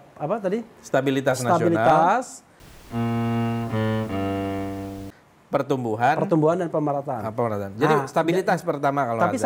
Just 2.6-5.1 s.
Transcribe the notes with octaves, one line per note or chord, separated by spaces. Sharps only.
A#2
A2
G2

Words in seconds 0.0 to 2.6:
apa tadi? Stabilitas, nasional, Stabilitas,